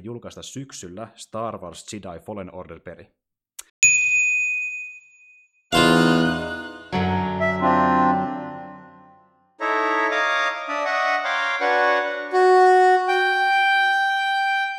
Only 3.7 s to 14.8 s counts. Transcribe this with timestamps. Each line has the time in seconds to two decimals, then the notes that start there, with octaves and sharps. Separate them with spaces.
3.83 D#7
5.73 E2 D#4 F4 C5 F5 F#6
6.92 F#2 D3 F#3
7.41 E5
7.61 C4 D4 F4
9.60 D#4 E4 A4 C#5 E5 A#5
10.11 C#5 D#5 F5 A#5 D6 D#6
10.68 D4 D5 E5 D#6
10.85 D#5 E5 F#5 C#6 D#6
11.24 C#5 F5 G5 A#5 C6 D6
11.61 D4 F#4 B4 C#5 F#5 C#6
12.33 F#4
13.08 G5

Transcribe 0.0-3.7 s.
julkaista syksyllä Star Wars Jedi Fallen Order peri.